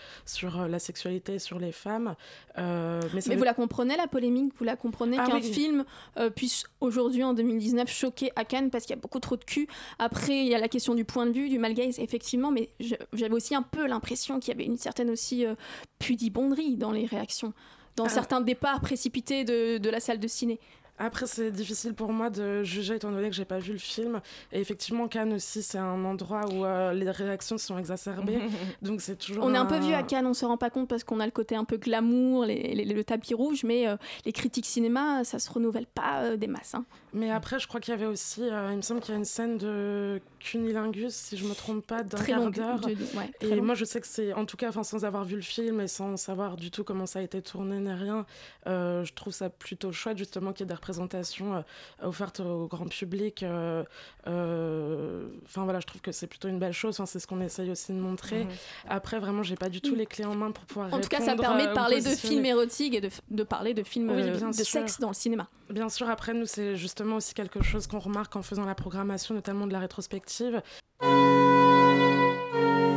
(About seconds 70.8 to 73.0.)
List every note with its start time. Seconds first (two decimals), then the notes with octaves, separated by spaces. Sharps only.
71.02 C#3 F#3 B4
72.52 C#3 F#3 A#4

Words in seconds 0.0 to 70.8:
sur la sexualité, sur les femmes. mais, vous la comprenez la polémique? Vous la comprenez ah qu'un film puisse aujourd'hui en 2019 choquer à Cannes parce qu'il y a beaucoup trop de cul? Après, il y a la question du point de vue, du malgaze, effectivement, mais j'avais aussi un peu l'impression qu'il y avait une certaine aussi pudibonderie dans les réactions, dans certains départs précipités de, de la salle de ciné. Après, c'est difficile pour moi de juger étant donné que j'ai pas vu le film. Et effectivement, Cannes aussi, c'est un endroit où euh, les réactions sont exacerbées. donc c'est toujours. On est un peu vu à Cannes, on se rend pas compte parce qu'on a le côté un peu glamour, les, le tapis rouge, mais euh, les critiques cinéma, ça se renouvelle pas euh, des masses. Hein. Mais après, je crois qu'il y avait aussi, il me semble qu'il y a une scène de cunilingus, si je me trompe pas, d'un quart d'heure. et moi, je sais que c'est, en tout cas, sans avoir vu le film et sans savoir du tout comment ça a été tourné ni rien, je trouve ça plutôt chouette justement qu'il y ait des présentation euh, offerte au grand public. Euh, euh, enfin voilà, je trouve que c'est plutôt une belle chose. c'est ce qu'on essaye aussi de montrer. Mhm. Après, vraiment, j'ai pas du tout les clés en main pour pouvoir. En tout cas, ça permet de parler de films érotiques et de, de parler de films de sexe dans le cinéma. Bien sûr, après, nous, c'est justement aussi quelque chose qu'on remarque en faisant la programmation, notamment de la rétrospective,